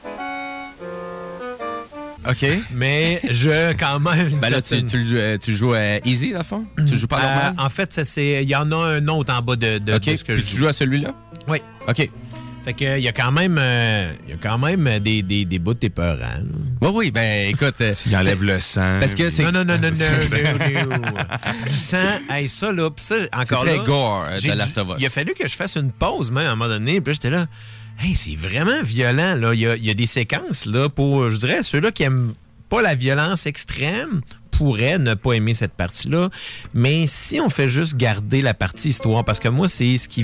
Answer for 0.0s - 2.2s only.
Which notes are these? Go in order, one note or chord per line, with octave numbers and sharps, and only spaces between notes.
G#3 B3 D4 E4 B4
C#4 F#5
F#2 F3
B3
G#2 A#3 D5
D4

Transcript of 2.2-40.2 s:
OK. Mais je, quand même... Ben là, tu, euh, tu joues à Easy, à fond? Tu joues pas Euh, normal? en fait, c'est- il y en a un autre en bas de, de, ce que Puis je tu joue. joues à celui-là? Oui. OK. Fait que il y a quand même, euh, il y a quand même des, des, des bouts épeurants. là. Oui, oui, ben écoute. Il enlève le sang. Parce que c'est. Non, non, non, non, non, non, non. Du sang, hey, ça, là, pis ça, encore très là, gore, euh, j'ai de Last of Us. Il a fallu que je fasse une pause, même, à un moment donné, puis là, j'étais là, hey, c'est vraiment violent, là. Il y a, il y a des séquences, là, pour, je dirais, ceux-là qui aiment pas la violence extrême, pourraient ne pas aimer cette partie-là. Mais si on fait juste garder la partie histoire, parce que moi, c'est ce qui